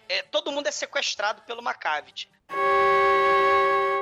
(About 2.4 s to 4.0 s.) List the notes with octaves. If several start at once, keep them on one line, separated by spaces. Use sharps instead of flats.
G4 C#5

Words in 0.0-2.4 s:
É, todo mundo é sequestrado pelo Macavity.